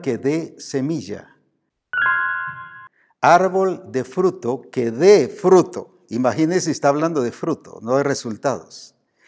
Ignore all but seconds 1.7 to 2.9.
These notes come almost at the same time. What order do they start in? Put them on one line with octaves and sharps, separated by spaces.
F#6 F6 G#6 C6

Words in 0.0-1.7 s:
que dé semilla,